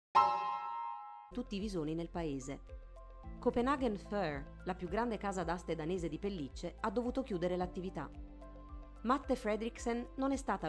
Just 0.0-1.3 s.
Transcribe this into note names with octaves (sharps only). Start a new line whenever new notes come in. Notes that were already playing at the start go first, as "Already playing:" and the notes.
G#5 A#5 C6 E6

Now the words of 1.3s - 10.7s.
tutti i visoni nel paese. Copenhagen Fur, la più grande casa d'aste danese di pellicce, ha dovuto chiudere l'attività. Matte Fredriksen non è stata